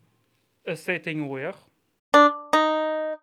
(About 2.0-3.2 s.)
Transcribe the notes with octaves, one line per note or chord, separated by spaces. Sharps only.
D4
D#4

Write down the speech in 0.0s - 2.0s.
aceitem o erro,